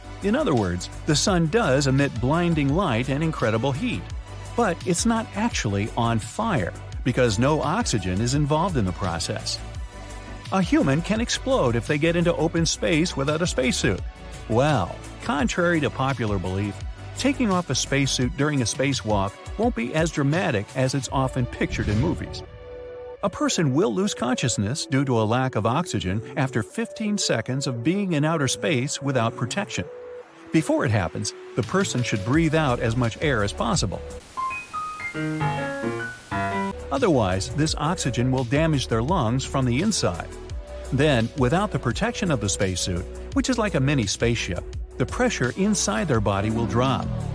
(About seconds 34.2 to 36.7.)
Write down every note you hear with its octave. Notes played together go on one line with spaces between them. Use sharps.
C6
D#7
D#6
C7
D#3
G1
C#4
A#2
F#6
G2
G3